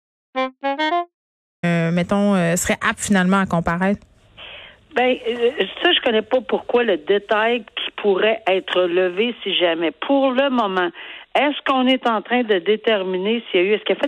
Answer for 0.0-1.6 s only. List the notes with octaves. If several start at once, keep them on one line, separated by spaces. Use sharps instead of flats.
C4
C#4
D#4
F4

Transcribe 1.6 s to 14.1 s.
mettons, serait apte finalement à comparaître? Ben, ça, je connais pas pourquoi le détail pourrait être levé si jamais. Pour le moment, est-ce qu'on est en train de déterminer s'il y a eu, est-ce qu'il a fait